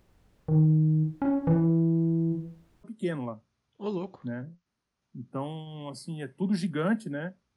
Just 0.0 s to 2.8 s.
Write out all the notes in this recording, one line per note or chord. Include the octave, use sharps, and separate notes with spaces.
D#3
C#4
E3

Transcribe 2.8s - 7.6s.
pequeno lá. Ô, louco. Né? Então, assim, é tudo gigante, né?